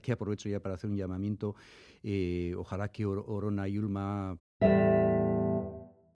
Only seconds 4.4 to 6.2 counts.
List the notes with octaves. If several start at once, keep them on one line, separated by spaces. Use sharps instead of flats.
E2 A2 E3 G3 E5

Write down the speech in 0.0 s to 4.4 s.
aquí aprovecho ya para hacer un llamamiento, eh, ojalá que Orona y Ulma